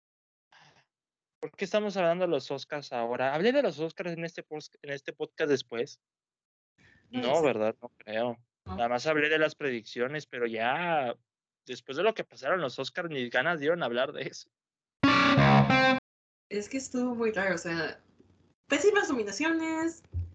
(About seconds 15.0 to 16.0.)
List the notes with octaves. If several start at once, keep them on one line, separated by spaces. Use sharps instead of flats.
C#4 D5
C#2
C4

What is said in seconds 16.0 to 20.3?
Es que estuvo muy raro, o sea, pésimas nominaciones,